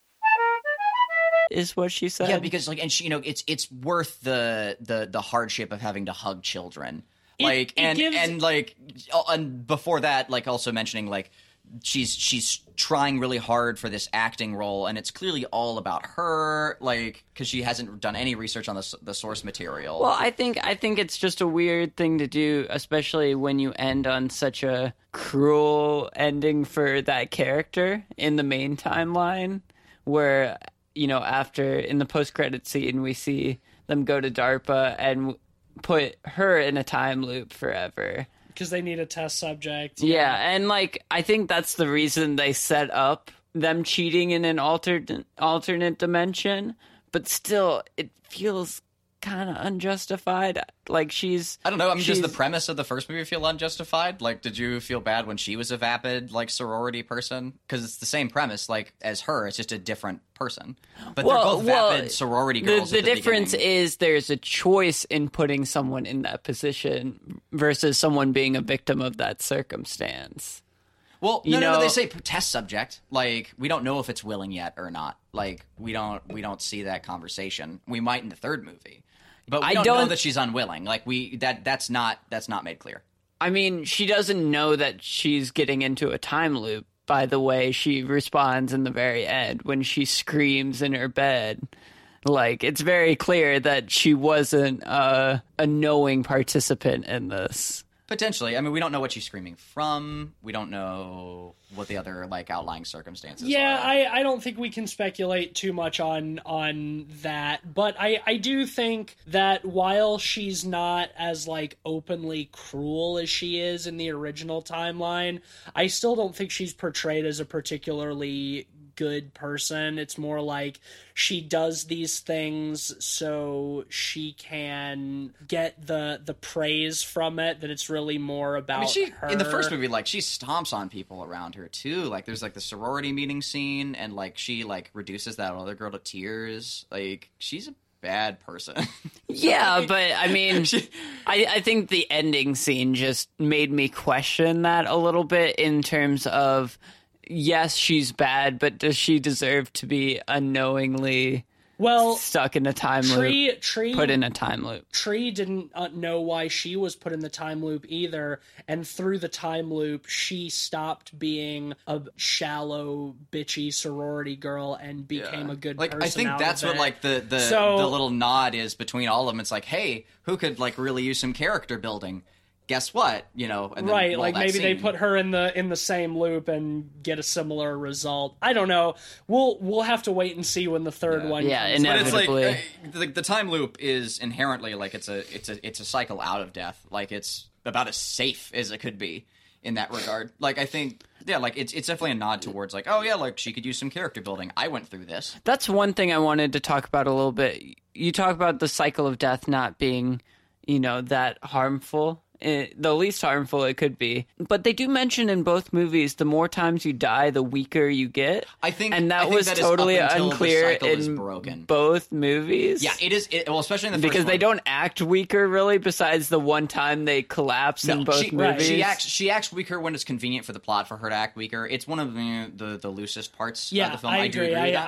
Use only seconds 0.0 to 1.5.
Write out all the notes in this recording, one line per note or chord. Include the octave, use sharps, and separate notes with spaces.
A5
A#4
D5
G#5
B5
E5
E5